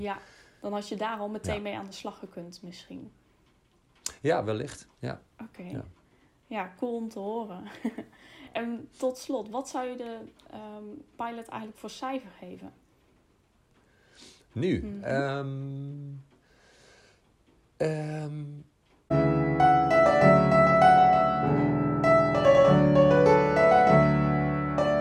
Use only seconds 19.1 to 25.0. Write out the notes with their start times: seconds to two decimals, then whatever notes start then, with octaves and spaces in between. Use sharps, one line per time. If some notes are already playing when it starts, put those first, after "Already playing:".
Already playing: D2 C#3 E3 E5
19.60 F#5
19.91 E5
20.06 D5
20.21 D2 C#3 F#3 E5
20.51 E5
20.67 E5
20.82 F#5
20.97 F#5
21.13 E5
21.43 E1 E2 D3
22.04 E5
22.35 D5
22.45 C#5
22.55 C#5
22.65 D2 D3 F#3 D5
22.95 C#5
23.11 B4
23.26 A4
23.56 E5
23.71 F#5
23.87 D2 D3 F#3 E5
24.78 D5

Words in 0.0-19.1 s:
ja, dan had je daar al meteen Ja. mee aan de slag gekund misschien. Ja, wellicht. Ja. Oké. Ja. Ja. cool om te horen. en tot slot, wat zou je de ehm, pilot eigenlijk voor cijfer geven? Nu, Mhm. ehm, ehm,